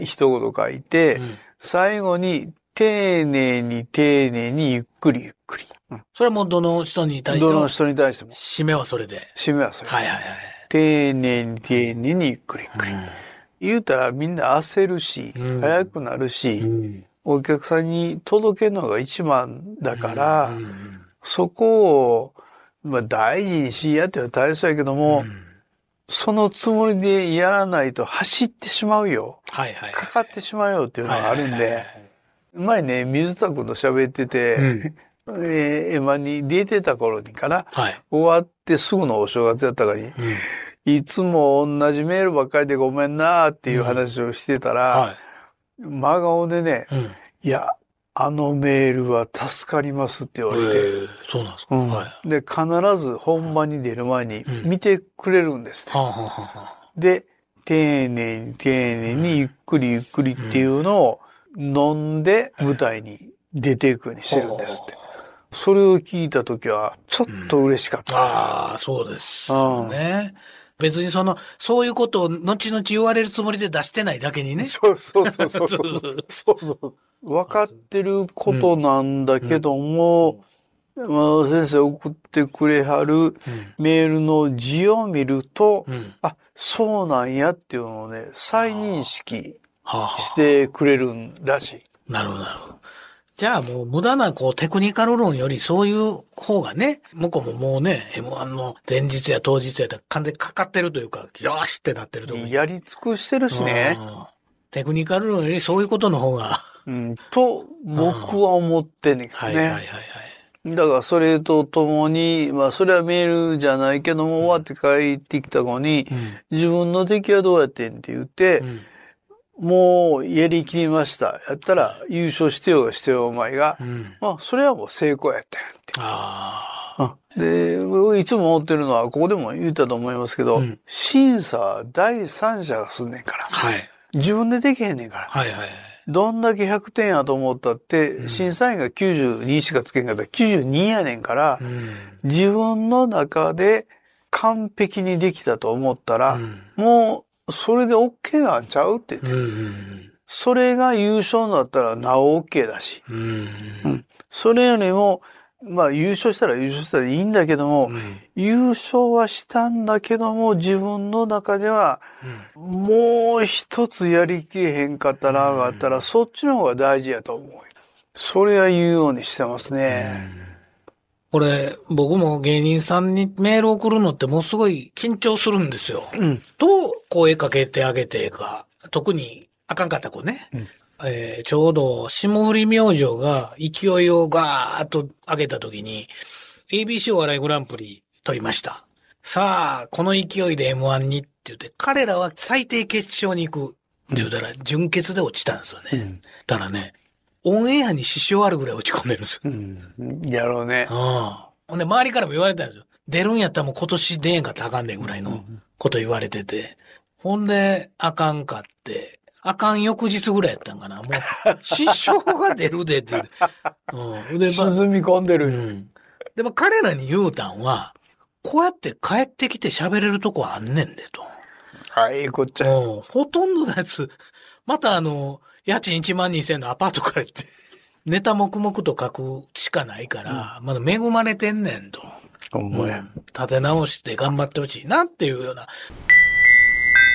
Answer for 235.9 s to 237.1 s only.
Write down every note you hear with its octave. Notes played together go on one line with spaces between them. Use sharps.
B6
C7
G6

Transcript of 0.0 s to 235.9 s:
一言書いて、うん最後に丁寧に丁寧にゆっくりゆっくり。うんそれはもうどの人に対しても？どの、人に対しても。締めはそれで。締めはそれ。はいはいはい。丁寧に丁寧にゆっくりゆっくり。言うたらみんな焦るし、うん早くなるし、うん。お客さんに届けるのが一番だから、うんそこを、まあ大事にしやっては大切やけども、そのつもりでやらないと走ってしまうよ。はいはい。かかってしまうよっていうのがあるんで、前ね、水田君と喋ってて、えーエマに出てた頃にかな、はい。終わってすぐのお正月やったからに、いつも同じメールばっかりでごめんなっていう話をしてたら、は真顔でね、い。や、あのメールは助かりますって言われて、えーそうなんですか。うんはい。で、必ず本番に出る前にうん見てくれるんですって、はあ、はあはあはあ、で、丁寧に丁寧にゆっくりゆっくりっていうのを飲んで舞台に出ていくようにしてるんですって。それを聞いたときは、ちょっと嬉しかった。ああ、そうですよね。別にその、そういうことを後々言われるつもりで出してないだけにね。そうそうそうそうそそううそう。分かってることなんだけども、まあ、先生送ってくれはるメールの字を見ると、うん。あ、そうなんやっていうのをね、再認識はあ、はしてくれるんらしい。あ、なるほど、なるほど。じゃあもう無駄なこうテクニカル論よりそういう方がね、向こうももうね、M1 の前日や当日やったら完全にかかってるというか、よしってなってると思う。やり尽くしてるしね。うんテクニカル論よりそういうことの方が。うん、と、僕は思ってんねんけどね。はいはいはいはい。だからそれとともに、まあそれはメールじゃないけども、終わって帰ってきた子に、自分の敵はどうやってんって言って、うん。もうやりきりました。やったら優勝してようがしてようお前がう。ん。まあそれはもう成功やったんやって。あで、僕いつも思ってるのは、ここでも言ったと思いますけど、うん審査は第三者がすんねんから。はい。自分でできへんねんから。はいはいはい。どんだけ100点やと思ったって、審査員が92しかつけんかったら92やねんから、うん。自分の中で 完璧にできたと思ったら、うんもうそれで OK なんちゃうって言って。うんうんそれが優勝になったらなお OK だし。うん。うん。そそれよりも、まあ優勝したら優勝したらいいんだけども、優勝はしたんだけども、自分の中では、もう一つやりきれへんかったながあったら、そっちの方が大事やと思うよ。それは言うようにしてますね。これ、僕も芸人さんにメール送るのってもうすごい緊張するんですよ。うん。どう声かけてあげてか、特にあかんかった子ね。えーちょうど霜降り明星が勢いをガーッと上げた時に、ABC お笑いグランプリ取りました。さあ、この勢いで M1 にって言って、彼らは最低決勝に行くって言ったら、準決で落ちたんですよね。だからね、オンエアに支障あるぐらい落ち込んでるんですよ。うん。やろうね。ああ。ほんで、周りからも言われたんですよ。出るんやったらもう今年出んかったらあかんねんぐらいのこと言われてて。ほんで、あかんかって、あかん翌日ぐらいやったんかな。もう、師匠が出るでって言うん。で、ま沈み込んでうる。ん。でも彼らに言うたんは、こうやって帰ってきて喋れるとこあんねんでと。はい、こっちゃ。うん。ほとんどのやつ、またあの、家賃1万2000円のアパート帰って、ネタ黙々と書くしかないから、まだ恵まれてんねんと。ほんまや。立て直して頑張ってほしいなっていうような